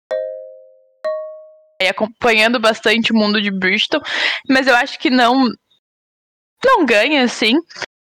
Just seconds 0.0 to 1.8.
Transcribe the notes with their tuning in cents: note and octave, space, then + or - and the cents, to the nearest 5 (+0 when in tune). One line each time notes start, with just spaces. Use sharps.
C5 +0 D#5 +0
D#5 +0 C#6 +0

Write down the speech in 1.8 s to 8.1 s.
e acompanhando bastante o mundo de Bridgeton, mas eu acho que não não ganha, assim.